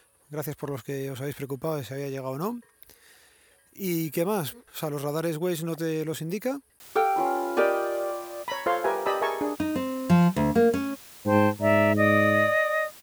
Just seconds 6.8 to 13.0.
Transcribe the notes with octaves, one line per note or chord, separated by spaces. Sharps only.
G4 A4 F5 G5
C#4 F4 B4
G4 A#4 D5 D#5 G5 G#5
C#5 A#5 B5
F4 A4 C5 C#5 F5 C6
G4 A#4 B4 E5 G#5
G4 D5 D#5 A5 B5 E6
G#4 A#4 E5 G#5 A5 C#6
D4 G#4
D#4
C4
F3
D2
A#3
C#4
G#2 C5 G5 A5
G#2 D5 E5 A#5
D5 D#5 D#6